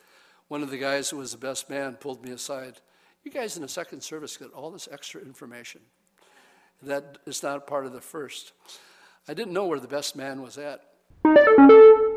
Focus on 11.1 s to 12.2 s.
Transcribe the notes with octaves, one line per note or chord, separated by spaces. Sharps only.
D#4
D5
A4
C#4
A4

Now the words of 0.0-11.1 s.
One of the guys who was the best man pulled me aside. You guys in the second service get all this extra information. That is not part of the first. I didn't know where the best man was at,